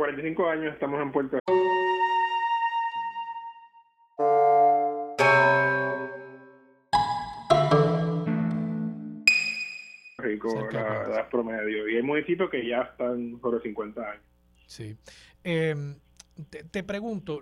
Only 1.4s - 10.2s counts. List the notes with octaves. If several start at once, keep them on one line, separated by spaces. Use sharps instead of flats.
F#3 A#5
D3 F5
C3 G3 C#5 G#5
G#5 B5
D3 F4 E5 B5
D3 E3
E3 A3 D4
D#7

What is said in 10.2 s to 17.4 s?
Rico, la edad promedio, y hay municipios que ya están sobre 50 años. Sí. Em, te, pregunto,